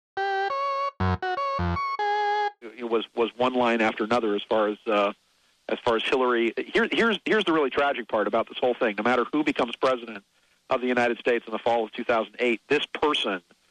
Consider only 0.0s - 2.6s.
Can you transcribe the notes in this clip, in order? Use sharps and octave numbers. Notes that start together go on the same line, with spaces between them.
G4
C#5
F#2
F#4
C#5
F2
C#6
G#4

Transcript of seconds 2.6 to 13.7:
was was one line after another as far as uh, as far as Hillary. Here, here's here's the really tragic part about this whole thing. No matter who becomes president of the United States in the fall of 2008, this person